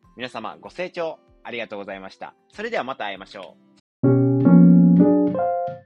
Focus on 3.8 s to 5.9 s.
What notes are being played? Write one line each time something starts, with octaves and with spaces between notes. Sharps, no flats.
B2 C#4 G4
F3 A#3 B3 C#4
F#3 D4 G#4
C5 F5